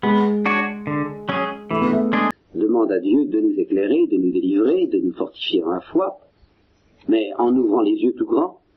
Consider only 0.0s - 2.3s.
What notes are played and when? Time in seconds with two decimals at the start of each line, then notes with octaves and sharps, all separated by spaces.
0.03 G#3 B3
0.46 D4 F#4 C#5
0.87 D3
1.29 F#3 C#4 G#4
1.71 E3 A3
1.81 B3
1.93 A3
2.13 G#3 D4 G#4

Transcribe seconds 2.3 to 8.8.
demande à Dieu de nous éclairer, de nous délivrer, de nous fortifier dans la foi, mais en ouvrant les yeux tout grands,